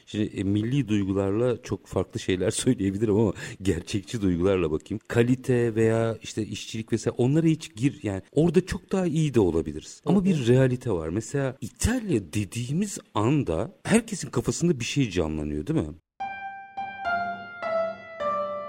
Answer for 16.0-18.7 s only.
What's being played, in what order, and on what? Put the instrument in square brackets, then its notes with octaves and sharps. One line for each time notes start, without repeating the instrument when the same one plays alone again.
[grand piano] G5
G5
F5
E5
D5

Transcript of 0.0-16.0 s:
Şimdi e, milli duygularla çok farklı şeyler söyleyebilirim ama gerçekçi duygularla bakayım. Kalite veya işte işçilik vesaire onlara hiç gir yani orada çok daha iyi de olabiliriz. Ama bir realite var. Mesela İtalya dediğimiz anda herkesin kafasında bir şey canlanıyor değil mi?